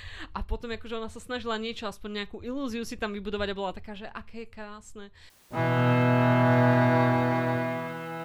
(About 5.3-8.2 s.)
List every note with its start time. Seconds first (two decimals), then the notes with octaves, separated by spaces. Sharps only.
5.55 B2 E3